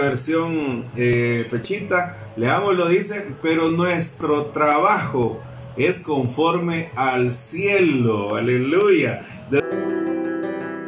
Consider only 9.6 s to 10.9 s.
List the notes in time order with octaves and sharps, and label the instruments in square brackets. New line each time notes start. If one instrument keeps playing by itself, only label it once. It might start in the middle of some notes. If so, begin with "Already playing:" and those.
Already playing: [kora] E3 C4 [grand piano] F#4 G4 B4 C5
[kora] G3 [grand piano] E4
[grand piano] F#4
[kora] E3
[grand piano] E4
[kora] C4
E3
G3
E3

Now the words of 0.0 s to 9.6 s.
versión eh, leamos lo dice, pero nuestro trabajo es conforme al cielo, aleluya, de